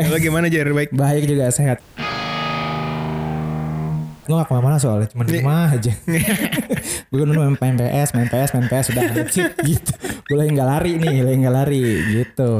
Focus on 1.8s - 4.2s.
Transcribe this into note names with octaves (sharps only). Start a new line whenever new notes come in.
D#2 G#4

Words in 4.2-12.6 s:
Gue gak ke mana-mana soalnya, cuma di rumah aja. gue dulu main, PS, main PS, main PS, udah that's it, gitu. Gue lagi nggak lari nih, lagi nggak lari gitu.